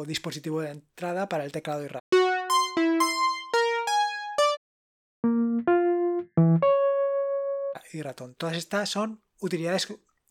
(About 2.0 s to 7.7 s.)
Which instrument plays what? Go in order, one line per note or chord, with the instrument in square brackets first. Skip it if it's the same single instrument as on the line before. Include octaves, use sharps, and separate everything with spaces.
[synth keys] F#4
C6
E4
C6
A#4
G#5
D5
[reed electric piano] A#3
F4
E3
C#5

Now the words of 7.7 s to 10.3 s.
y ratón. Todas estas son utilidades